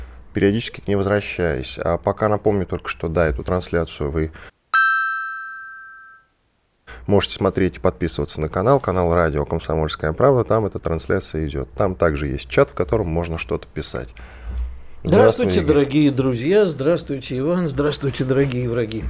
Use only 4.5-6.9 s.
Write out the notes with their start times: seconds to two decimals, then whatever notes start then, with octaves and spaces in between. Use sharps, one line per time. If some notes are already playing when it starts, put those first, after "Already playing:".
4.74 E6 G6